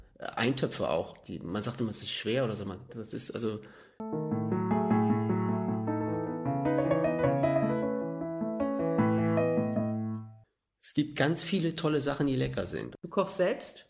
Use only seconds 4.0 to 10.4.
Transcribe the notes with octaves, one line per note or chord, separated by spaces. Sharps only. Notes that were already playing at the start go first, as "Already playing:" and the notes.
Already playing: A3 A4
D#3
A2
F#3
A3 G#4
A2 G#4
A2
F#3
A3
A2
D#4 A4
A4
E3
A4
B3 A4
C#3
D#4 B4
C#5
E3
C#5
B3 D#5
B4
C#3 C#5
E4 D#5
D#5
A3
B4
C#4 B4
E3
E4
A3
C#4
E3
A2 B4
E3
B3 D#5
A2
A2 D#5